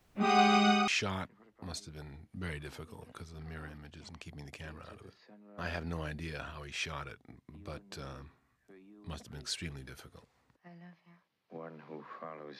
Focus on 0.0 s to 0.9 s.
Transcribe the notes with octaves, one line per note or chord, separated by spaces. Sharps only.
G#3 G4 F#5 G5 D#6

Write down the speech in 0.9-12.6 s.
shot must have been very difficult because of the mirror images and keeping the camera out of it. I have no idea how he shot it, but. Um, must have been extremely difficult. I love you. One who follows